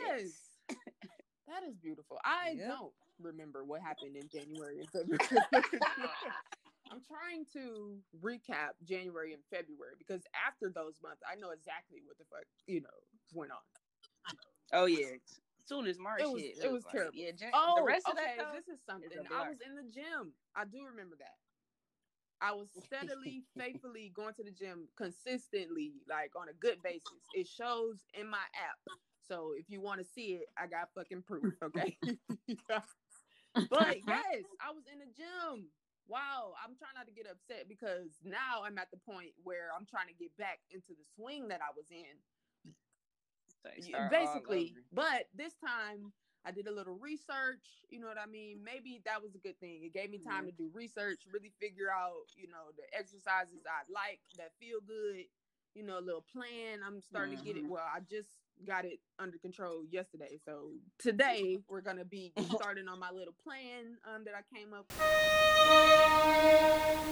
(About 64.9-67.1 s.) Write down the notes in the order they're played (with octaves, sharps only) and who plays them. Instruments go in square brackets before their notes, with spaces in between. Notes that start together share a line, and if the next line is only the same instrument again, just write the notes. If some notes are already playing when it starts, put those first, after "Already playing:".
[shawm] D#5
[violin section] D#4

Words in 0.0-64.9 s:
yes. that is beautiful. I Yep. don't remember what happened in January and February. I'm trying to recap January and February because after those months, I know exactly what the fuck you know went on. Oh yeah. Soon as March It was- hit, it was like, terrible. Yeah, Jan- Oh, the rest of okay. that this is something. is I was in the gym. I do remember that. I was steadily, faithfully going to the gym consistently, like on a good basis. It shows in my app. So if you want to see it, I got fucking proof. Okay. but yes, I was in the gym. Wow, I'm trying not to get upset because now I'm at the point where I'm trying to get back into the swing that I was in So you yeah, start all basically but this time i did a little research you know what i mean? Maybe that was a good thing. It gave me time Mhm. to do research really figure out you know the exercises i like that feel good you know a little plan. I'm starting to get it. Mhm. well i just got it under control yesterday. So today we're gonna be starting on my little plan um that i came up